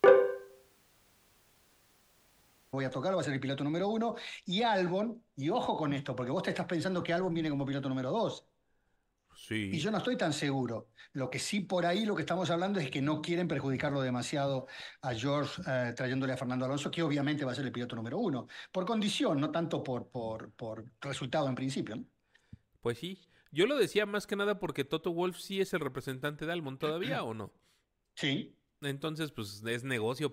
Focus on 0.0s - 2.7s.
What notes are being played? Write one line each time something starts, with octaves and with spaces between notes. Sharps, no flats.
G4 B4 C5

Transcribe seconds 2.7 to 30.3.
voy a tocar, va a ser el piloto número uno? Y Albon, y ojo con esto, porque vos te estás pensando que Albon viene como piloto número dos. Sí. Y yo no estoy tan seguro. Lo que sí por ahí lo que estamos hablando es que no quieren perjudicarlo demasiado a George eh, trayéndole a Fernando Alonso, que obviamente va a ser el piloto número uno, por condición, no tanto por, por, por resultado en principio. ¿no? Pues sí. Yo lo decía más que nada porque Toto Wolf sí es el representante de Almond todavía, ¿o no? Sí. Entonces, pues es negocio